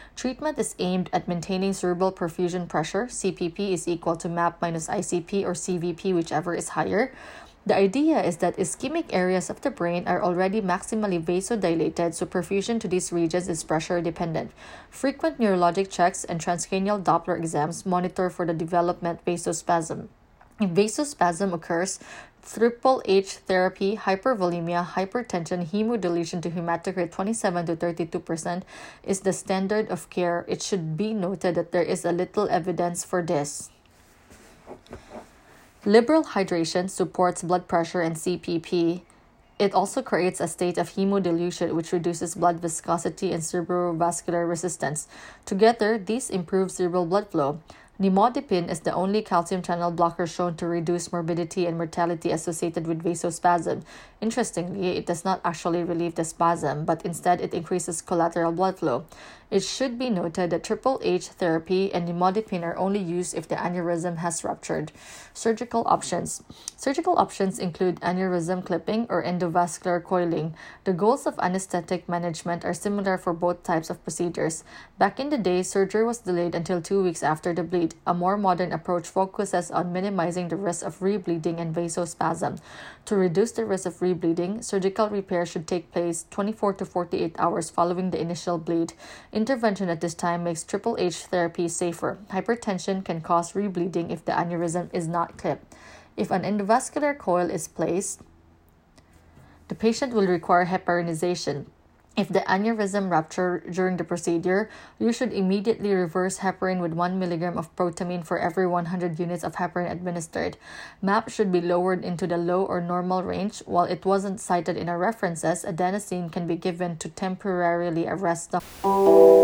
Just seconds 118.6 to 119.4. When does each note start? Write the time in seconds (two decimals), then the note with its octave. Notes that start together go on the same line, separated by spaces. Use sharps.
118.84 G3
119.06 E3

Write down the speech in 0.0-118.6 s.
Treatment is aimed at maintaining cerebral perfusion pressure. CPP is equal to MAP minus ICP or CVP, whichever is higher. The idea is that ischemic areas of the brain are already maximally vasodilated, so perfusion to these regions is pressure dependent. Frequent neurologic checks and transcranial Doppler exams monitor for the development vasospasm. Vasospasm occurs, triple H therapy, hypervolemia, hypertension, hemodilution to hematocrit 27 to 32% is the standard of care. It should be noted that there is a little evidence for this. Liberal hydration supports blood pressure and CPP. It also creates a state of hemodilution, which reduces blood viscosity and cerebrovascular resistance. Together, these improve cerebral blood flow. Nimodipine is the only calcium channel blocker shown to reduce morbidity and mortality associated with vasospasm. Interestingly, it does not actually relieve the spasm, but instead it increases collateral blood flow. It should be noted that Triple H therapy and nimodipine are only used if the aneurysm has ruptured. Surgical options. Surgical options include aneurysm clipping or endovascular coiling. The goals of anesthetic management are similar for both types of procedures. Back in the day, surgery was delayed until two weeks after the bleed. A more modern approach focuses on minimizing the risk of rebleeding and vasospasm. To reduce the risk of rebleeding, surgical repair should take place 24 to 48 hours following the initial bleed. Intervention at this time makes Triple H therapy safer. Hypertension can cause rebleeding if the aneurysm is not clipped. If an endovascular coil is placed, the patient will require heparinization. If the aneurysm rupture during the procedure, you should immediately reverse heparin with 1 mg of protamine for every 100 units of heparin administered. MAP should be lowered into the low or normal range. While it wasn't cited in our references, adenosine can be given to temporarily arrest the